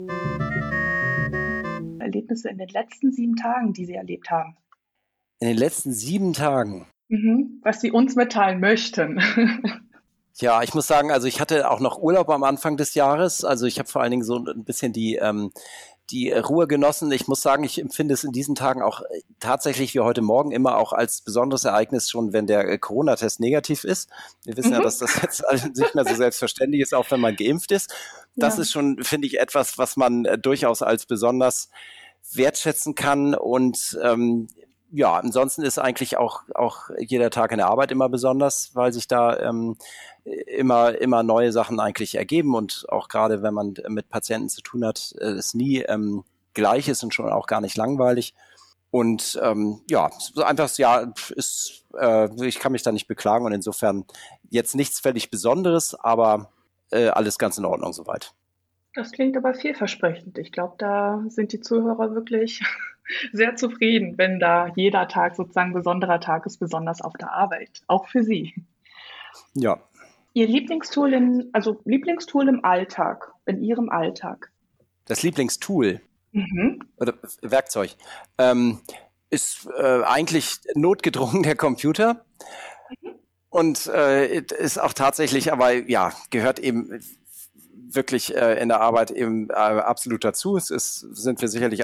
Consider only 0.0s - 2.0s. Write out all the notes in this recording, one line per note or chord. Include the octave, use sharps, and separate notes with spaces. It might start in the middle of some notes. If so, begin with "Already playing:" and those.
Already playing: F#3
F3 C5 D5
D2
D2 D5 E5
D#5 F5
D2 D5 E5
F3 C#5 D#5
F3
C3
D2
F#4 C#5 D#5
A3
E3 C5 D5
E3